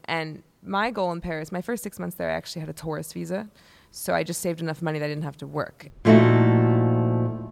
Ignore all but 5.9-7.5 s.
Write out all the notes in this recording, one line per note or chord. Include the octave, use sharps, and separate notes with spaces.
A#2 F3 A3 D#4 E4 F#4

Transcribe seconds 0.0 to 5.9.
And my goal in Paris, my first six months there, I actually had a tourist visa, so I just saved enough money that I didn't have to work.